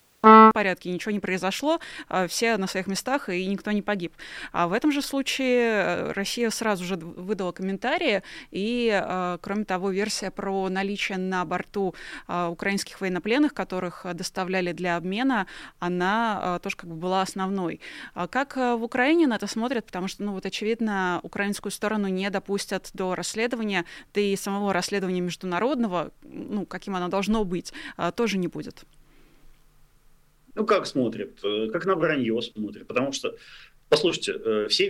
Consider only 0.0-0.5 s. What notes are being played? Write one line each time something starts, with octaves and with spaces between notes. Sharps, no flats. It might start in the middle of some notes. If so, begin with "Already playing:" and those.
A3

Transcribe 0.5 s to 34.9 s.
порядке, ничего не произошло, все на своих местах, и никто не погиб. А в этом же случае э, Россия сразу же выдала комментарии, и, э, кроме того, версия про наличие на борту э, украинских военнопленных, которых доставляли для обмена, она тоже как бы была основной. А как в Украине на это смотрят? Потому что, ну вот, очевидно, украинскую сторону не допустят до расследования, да и самого расследования международного, ну, каким оно должно быть, тоже не будет. Ну, как смотрят? Как на вранье смотрят. Потому что Послушайте, э, все